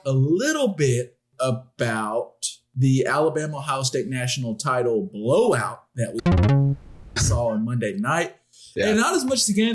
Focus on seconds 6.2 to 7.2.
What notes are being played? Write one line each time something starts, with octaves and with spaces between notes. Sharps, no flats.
F3
F#2
F2
G#2
C#3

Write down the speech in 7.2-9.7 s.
saw on Monday night. And not as much the game.